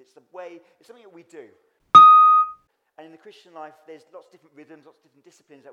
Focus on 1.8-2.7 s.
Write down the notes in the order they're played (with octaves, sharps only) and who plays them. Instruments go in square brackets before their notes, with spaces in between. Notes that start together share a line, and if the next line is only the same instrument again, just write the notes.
[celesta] D#6